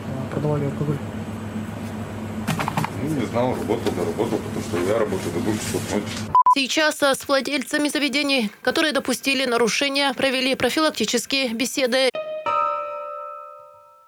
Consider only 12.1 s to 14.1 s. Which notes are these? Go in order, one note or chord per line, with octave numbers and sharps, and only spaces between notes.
D#5
C5 D5 A#5 D#6 E6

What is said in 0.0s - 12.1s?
продавали алкоголь? Ну, не знал, работал, да работал, потому что я работаю до двух часов ночи. Сейчас с владельцами заведений, которые допустили нарушения, провели профилактические беседы.